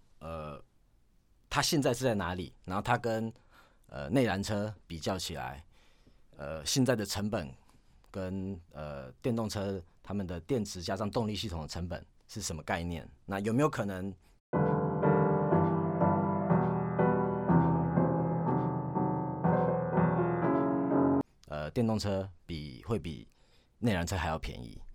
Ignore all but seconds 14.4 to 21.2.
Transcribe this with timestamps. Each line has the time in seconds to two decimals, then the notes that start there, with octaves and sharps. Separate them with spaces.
14.53 F1 D#2 D3 G3 B4
15.02 F1 D#2 D3 G3 A#4
15.51 G1 G2 E3 G3
16.01 G1 G2 E3 G3
16.50 E2 B2 G3
16.99 E2 B2 G3 B4
17.48 E1 E2 C3 E3
17.96 E1 E2 C3 E3 C5
18.46 F2 C3 D#3 F#3
18.95 F2 C3 D#3 F#3
19.44 E2 B2 F#3 B4
19.53 C5
19.60 B4
19.68 C5
19.92 E2 B2 F#3 B4
20.18 F4
20.42 F#1 F#2 C#3 E4
20.91 F#1 F#2 C#3 D#4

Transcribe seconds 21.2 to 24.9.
呃电动车比会比内燃车还要便宜？